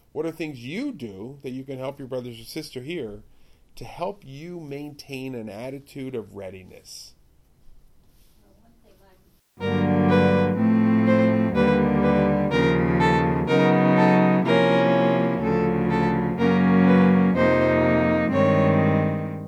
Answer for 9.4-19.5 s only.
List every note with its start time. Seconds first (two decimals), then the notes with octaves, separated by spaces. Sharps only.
9.61 G2 D3 F#3 A#3 A#4
10.09 B4
10.57 A2 F3 A3 C4
11.06 C5
11.54 D#2 D3 G3 A#3 B4
12.03 B4
12.51 D#2 C#3 F3 A#4
12.99 A4
13.48 C#3 F#3 B3 D#4 A#4
13.96 A4
14.44 C3 F3 A#3 C#4 E4 A#4
15.42 D2 C#3 F3 A4
15.90 A4
16.38 F#2 C#3 F#3 A#3 C#4 A#4
16.87 B4
17.34 F2 C3 F3 A#3 D#4 C5
18.31 G2 D#3 G#3 C4 C#5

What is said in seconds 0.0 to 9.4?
what are things you do that you can help your brothers or sister here to help you maintain an attitude of readiness? One thing my